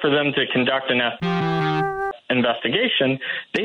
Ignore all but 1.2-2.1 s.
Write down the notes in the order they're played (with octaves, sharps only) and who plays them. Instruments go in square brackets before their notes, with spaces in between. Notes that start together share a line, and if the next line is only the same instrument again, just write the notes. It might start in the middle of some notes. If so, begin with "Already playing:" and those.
[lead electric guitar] F3 [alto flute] G4
[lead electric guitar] E3
D#3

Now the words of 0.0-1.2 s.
for them to conduct an